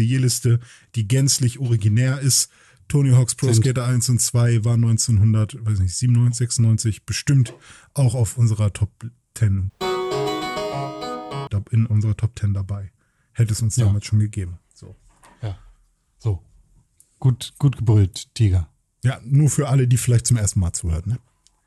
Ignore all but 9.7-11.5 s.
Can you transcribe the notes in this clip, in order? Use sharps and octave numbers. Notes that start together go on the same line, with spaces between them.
F#3 B3 F#4 B4
C#3 D#4 G#4
F#4 B4
B3 F#4
D#4 G#4
C#3
B3
C#3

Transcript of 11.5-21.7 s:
da- in unserer Top 10 dabei. Hätte es uns Ja. damals schon gegeben. So. Ja. So. Gut, gut gebrüllt, Tiger. Ja, nur für alle, die vielleicht zum ersten Mal zuhören. Ne?